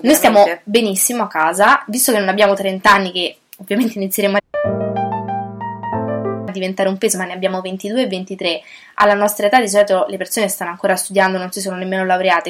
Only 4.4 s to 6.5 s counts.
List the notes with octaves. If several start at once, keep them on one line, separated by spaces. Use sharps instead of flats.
D5
A2 G3 A#3 D#5
D#5
G5
A5
G5
A#5
A#5
A2 A3 C4 A5
D5
G4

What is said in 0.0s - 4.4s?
Noi stiamo benissimo a casa, visto che non abbiamo 30 anni che ovviamente inizieremo a